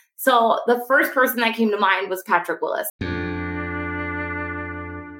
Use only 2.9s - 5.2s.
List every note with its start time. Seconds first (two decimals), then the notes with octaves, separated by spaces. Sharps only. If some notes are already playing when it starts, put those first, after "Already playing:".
3.01 F2 D4